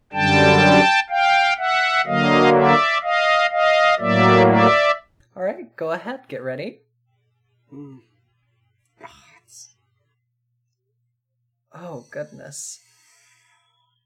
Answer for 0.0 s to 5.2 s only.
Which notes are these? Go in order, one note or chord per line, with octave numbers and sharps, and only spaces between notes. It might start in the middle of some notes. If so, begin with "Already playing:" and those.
F#2 D3 G3 G5 A5
F5 G5
E5 F#5
D3 F#3 A#3 D#5 F5
D5 E5
D#5 F5
D#5 F5
A2 F#3 A#3 D5 E5
D5 E5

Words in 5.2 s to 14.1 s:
All right, go ahead. Get ready. Mm. God. Oh, goodness.